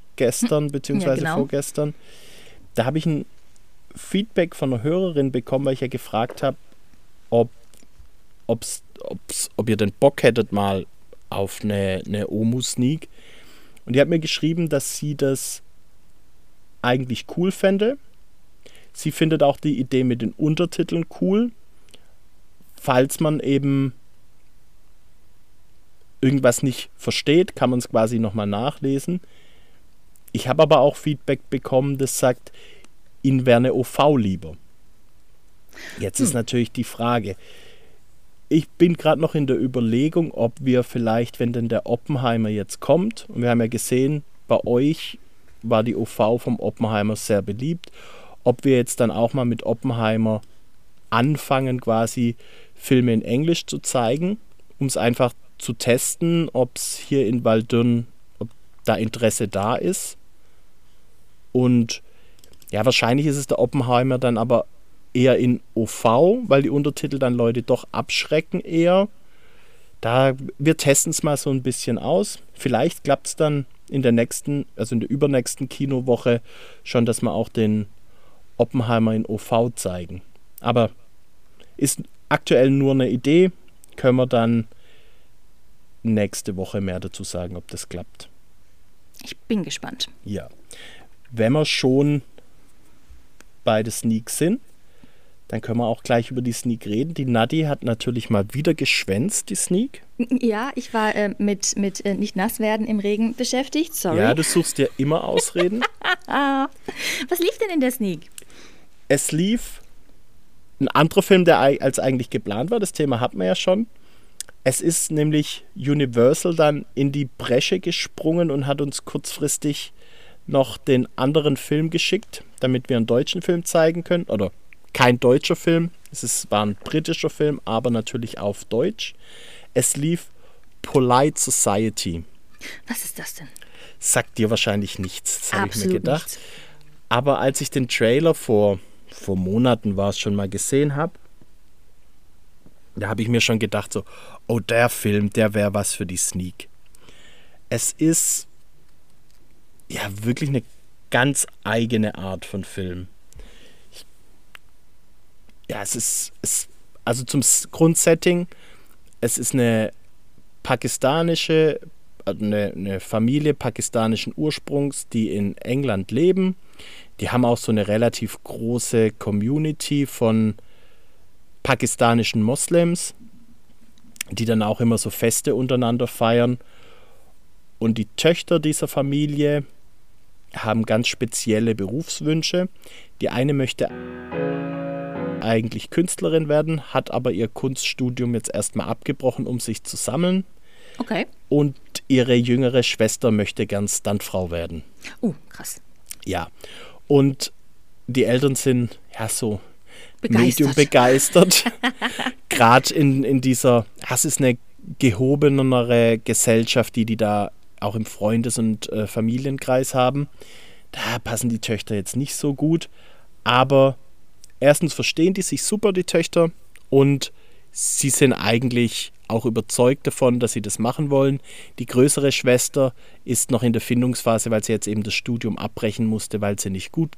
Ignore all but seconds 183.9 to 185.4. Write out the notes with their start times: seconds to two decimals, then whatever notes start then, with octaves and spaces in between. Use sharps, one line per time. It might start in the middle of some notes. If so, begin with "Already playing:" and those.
Already playing: E2 B2 F#3 B3
184.31 C#2 C#3 E3 C#4 B4
184.52 C#5
184.73 C#5
185.15 F#2 E3 B3